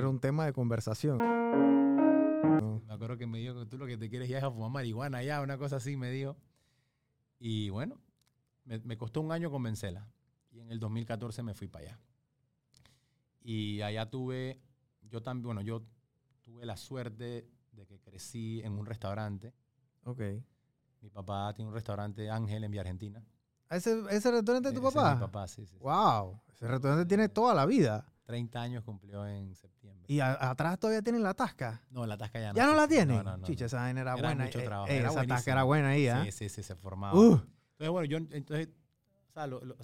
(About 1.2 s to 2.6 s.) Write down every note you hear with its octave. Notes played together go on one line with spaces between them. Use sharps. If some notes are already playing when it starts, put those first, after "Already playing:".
Already playing: A#3
C#3
D#4
D#3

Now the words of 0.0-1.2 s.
era un tema de conversación.